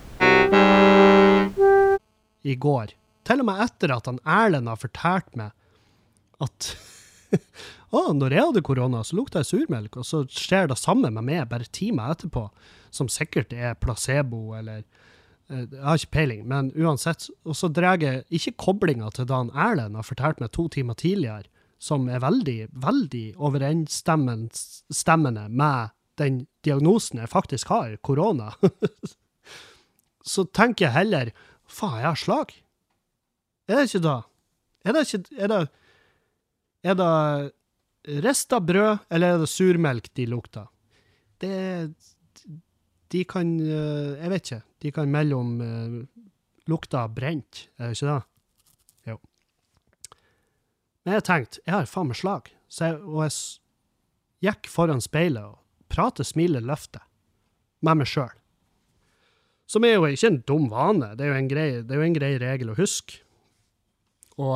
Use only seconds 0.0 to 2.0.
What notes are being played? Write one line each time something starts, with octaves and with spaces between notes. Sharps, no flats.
C2 F#3 G4
G#2 G3
G4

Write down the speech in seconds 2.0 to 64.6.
i går. Til og med etter at han Erlend har fortalt meg at å, når jeg hadde korona, så lukta jeg surmelk, og så skjer det samme med meg bare timer etterpå, som sikkert er placebo eller eh, Jeg har ikke peiling, men uansett. Og så drar jeg ikke koblinga til Dan Erlend har fortalt meg to timer tidligere, som er veldig, veldig overensstemmende med den diagnosen jeg faktisk har, korona. så tenker jeg heller faen, jeg har slag. Er det ikke da? Er det ikke Er det, er det rista brød, eller er det surmelk de lukter? Det De kan eh, Jeg vet ikke. De kan melde om uh, lukta brent, er det ikke det? Jo. Men jeg tenkte, jeg har faen meg slag, jeg, og jeg gikk foran speilet og prater, smiler, løfter med meg sjøl. Som er jo ikke en dum vane, det er jo en grei, jo en grei regel å huske. Og